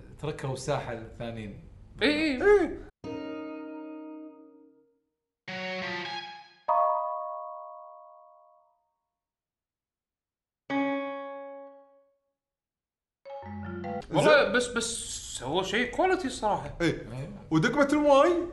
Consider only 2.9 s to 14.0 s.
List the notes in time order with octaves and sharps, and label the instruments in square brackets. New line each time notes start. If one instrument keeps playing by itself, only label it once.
[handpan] C#4 A#4 [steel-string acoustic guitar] D#4
[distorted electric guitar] F#3
F3
G#5
[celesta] D#5 F5 A#5 B5 C#6 D#6
[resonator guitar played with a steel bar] C#4
[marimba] C#5 G#5
F#2 G#3
D3 F#3 F4
G#3 A3 B4 F5 G5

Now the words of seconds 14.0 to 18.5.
والله بس بس سووا شيء quality الصراحه إيه. ودقمه ال Y